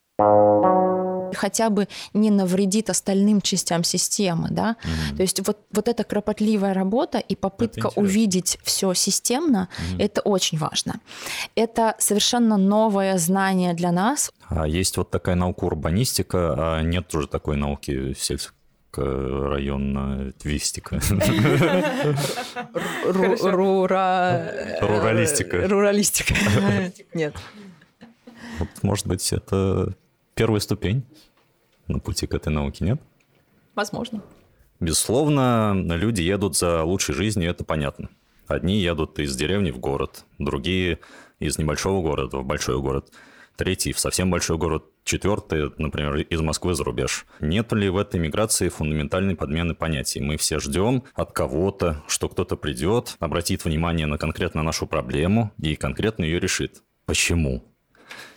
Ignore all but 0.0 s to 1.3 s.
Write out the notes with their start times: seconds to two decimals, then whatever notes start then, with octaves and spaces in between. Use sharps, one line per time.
0.19 G#2
0.63 F#3